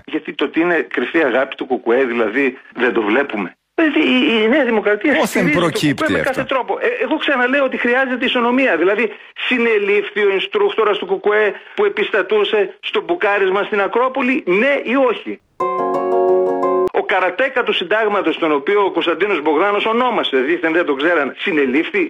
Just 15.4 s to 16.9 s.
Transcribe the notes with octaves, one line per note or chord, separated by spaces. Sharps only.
F#3 C5
A#3 C#4
F#3 C#5
A#3 C#4
F#3
A#3 C#4
F#3 C5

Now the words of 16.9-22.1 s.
Ο καρατέκα του συντάγματος, τον οποίο ο Κωνσταντίνος Μπογδάνος ονόμασε, δίθεν δεν το ξέραν, συνελήφθη,